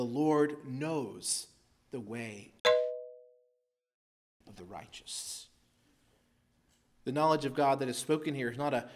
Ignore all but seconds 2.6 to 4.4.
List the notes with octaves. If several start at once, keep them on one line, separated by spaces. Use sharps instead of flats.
B4 D#5 C6